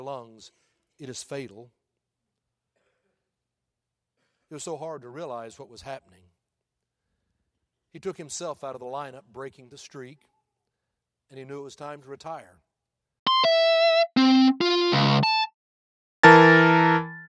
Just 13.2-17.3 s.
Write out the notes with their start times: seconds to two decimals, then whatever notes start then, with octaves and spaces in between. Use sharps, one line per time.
13.27 C6
13.45 E5
14.17 C4
14.61 F4
14.92 C#2
15.23 A5
16.23 E3 A#4 A5 A6